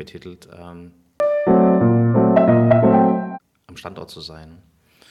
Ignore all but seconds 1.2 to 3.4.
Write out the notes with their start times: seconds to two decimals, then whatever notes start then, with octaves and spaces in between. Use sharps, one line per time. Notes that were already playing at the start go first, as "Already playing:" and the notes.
Already playing: D5
1.46 F#3 A3 C4
1.81 A#2
2.14 F#3 A3 C4
2.36 E5
2.47 A#2 D#5
2.71 E5
2.82 F#3 A3 C4
2.93 G5